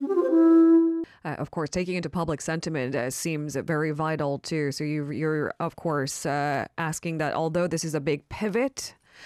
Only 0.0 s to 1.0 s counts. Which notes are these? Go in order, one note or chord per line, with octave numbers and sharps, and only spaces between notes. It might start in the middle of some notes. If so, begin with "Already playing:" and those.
C#4
G4
F4
C5
E4